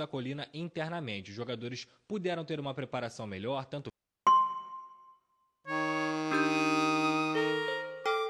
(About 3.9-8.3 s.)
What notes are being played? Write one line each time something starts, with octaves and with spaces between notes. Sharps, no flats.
C6
D#3 C#5
D4 G4 D#6 G6
A4 A#4
C5
A4 G5 D6 F6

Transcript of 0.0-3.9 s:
da Colina internamente. Os jogadores puderam ter uma preparação melhor, tanto